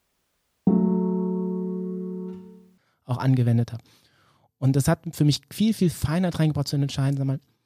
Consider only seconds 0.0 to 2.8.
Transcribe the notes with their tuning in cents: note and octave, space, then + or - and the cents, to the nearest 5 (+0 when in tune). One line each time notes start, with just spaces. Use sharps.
F#3 -10 A3 +0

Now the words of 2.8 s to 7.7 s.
auch angewendet habe. Und das hat für mich viel, viel Feinheit reingebracht zu entscheiden, sag mal,